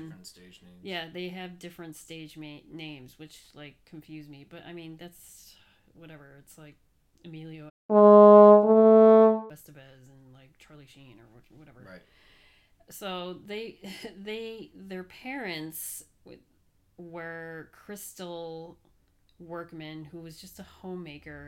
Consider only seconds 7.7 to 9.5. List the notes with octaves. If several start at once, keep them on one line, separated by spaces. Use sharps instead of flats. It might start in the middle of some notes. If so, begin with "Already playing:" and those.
G#3
A3